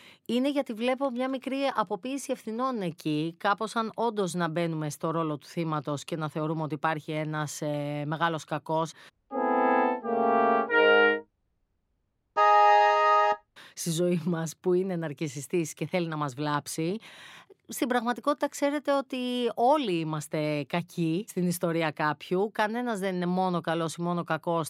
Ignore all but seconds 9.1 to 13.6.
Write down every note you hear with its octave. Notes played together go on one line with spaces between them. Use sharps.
A3 B3 C4 E4 G#4 A4
C#3 A3 A#3 C#4 G4
G#2 A#4
G#4 D#5 G#5 A#5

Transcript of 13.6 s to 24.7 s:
στη ζωή μας που είναι ναρκισιστής και θέλει να μας βλάψει στην πραγματικότητα ξέρετε ότι όλοι είμαστε κακοί στην ιστορία κάποιου. Κανένας δεν είναι μόνο καλός ή μόνο κακός.